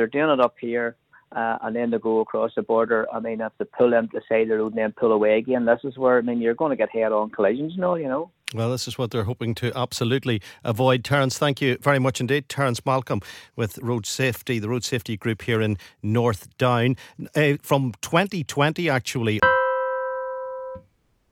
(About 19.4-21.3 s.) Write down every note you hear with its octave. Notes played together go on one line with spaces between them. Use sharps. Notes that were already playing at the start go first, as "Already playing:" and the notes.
C5 B5 E6 G6